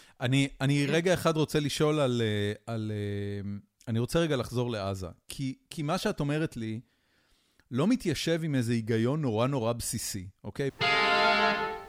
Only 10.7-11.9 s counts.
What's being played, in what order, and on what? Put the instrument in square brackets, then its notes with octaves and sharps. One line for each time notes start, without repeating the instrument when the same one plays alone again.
[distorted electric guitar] G#3 [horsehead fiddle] G4 A4 [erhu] F5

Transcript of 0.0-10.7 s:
אני רגע אחד רוצה לשאול על... אני רוצה רגע לחזור לעזה, כי מה שאת אומרת לי, לא מתיישב עם איזה היגיון נורא נורא בסיסי, אוקיי?